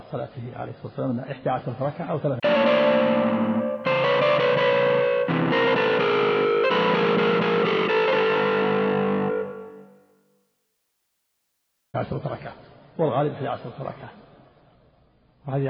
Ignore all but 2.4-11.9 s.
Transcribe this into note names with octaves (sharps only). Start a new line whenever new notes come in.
A2 F#3 A#3 D4 D5
C#5
C5 D5
E2 C#3 C5
B4 C#5
C5 D5
B4 C#5
B4 C#5
E2 C3 E3
A#4 C5
C5
A4 B4
G#4 A#4
C5
A#2 F3 G#3 A4 B4
G#4 A#4
G#4 A#4
G#4 A#4
G4 A4
A4 B4
C5
G2 D3 G3 A4 B4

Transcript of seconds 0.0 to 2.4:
صلاته عليه الصلاة والسلام إحدى عشرة ركعة أو ثلاث